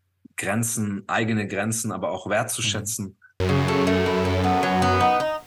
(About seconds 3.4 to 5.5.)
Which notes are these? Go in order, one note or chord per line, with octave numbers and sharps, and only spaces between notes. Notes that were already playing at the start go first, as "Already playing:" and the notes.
Already playing: F#2
C#3
A3
A3
E4
A4
B3
F#3
B3
D#4
D#4